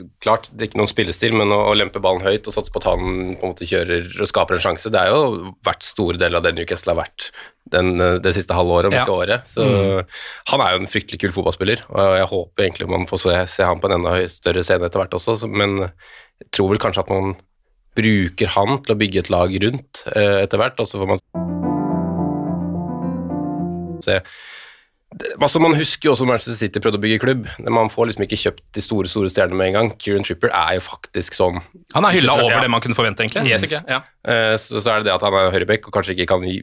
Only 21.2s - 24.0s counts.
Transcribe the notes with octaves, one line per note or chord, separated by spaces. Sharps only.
F2 E4
D4
D3 F3 B3
G3
F2 E4
D3 F3
F2 E4
D4
D3 F3
B3
F2 C4
C4
D3 F3 D4
F4
F2 F4
E3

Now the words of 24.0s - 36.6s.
se altså Man husker jo også Manchester City prøvde å bygge klubb. men Man får liksom ikke kjøpt de store store stjernene med en gang. Kieran Tripper er jo faktisk sånn Han er hylla over ja. det man kunne forvente, egentlig. Yes. Ja. Eh, Så, så er det det at han er høyrebekk og kanskje ikke kan gi